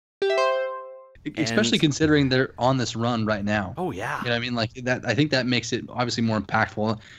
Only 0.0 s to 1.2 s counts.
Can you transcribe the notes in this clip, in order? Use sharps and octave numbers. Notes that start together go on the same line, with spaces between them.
G4
E5
C5